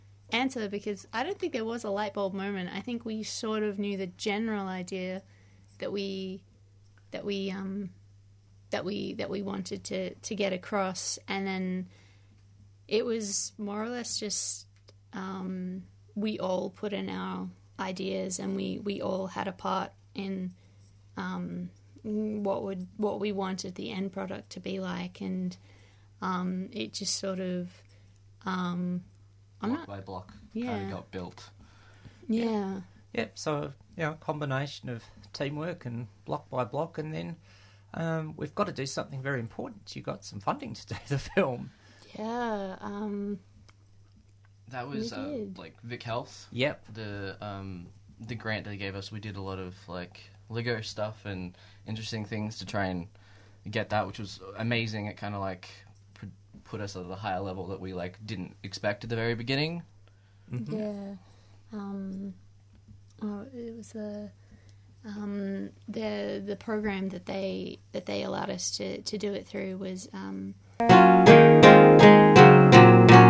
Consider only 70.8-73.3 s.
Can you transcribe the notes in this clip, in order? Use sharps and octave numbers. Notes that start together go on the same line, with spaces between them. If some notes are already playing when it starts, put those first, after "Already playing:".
Already playing: A#3
F#3 C#4 F4
D#3 A#3 D#4 G#4
D#3 G#3 C4 F4
G#3 D#4 G#4
C#3 F#3 C4
A#2 F#3 C4
A#2 F#3 C#4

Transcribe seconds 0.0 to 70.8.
answer because I don't think there was a light bulb moment. I think we sort of knew the general idea that we that we um that we that we wanted to to get across, and then it was more or less just um, we all put in our ideas and we we all had a part in um, what would what we wanted the end product to be like, and um, it just sort of um, I'm block not. by block Yeah. kind of got built. Yeah. Yep. So you know, a combination of teamwork and block by block, and then um, we've got to do something very important. You got some funding to do the film. Yeah. Um. That was We uh, like Vic Health. Yep. The um the grant they gave us, we did a lot of like Lego stuff and interesting things to try and get that, which was amazing. It kind of like pr- put us at a higher level that we like didn't expect at the very beginning. Yeah. Um. Oh, it was the. Um, the the program that they that they allowed us to, to do it through was um,